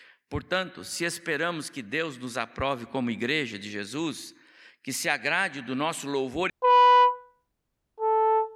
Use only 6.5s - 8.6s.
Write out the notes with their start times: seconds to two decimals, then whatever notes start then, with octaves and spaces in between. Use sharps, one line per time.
6.64 B4
8.00 A4